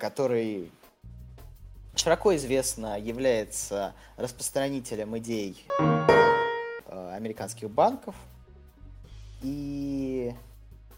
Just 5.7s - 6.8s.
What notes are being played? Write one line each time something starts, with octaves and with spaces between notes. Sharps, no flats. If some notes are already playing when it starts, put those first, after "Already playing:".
Already playing: C#5
D#3 A#3
C#2 A#4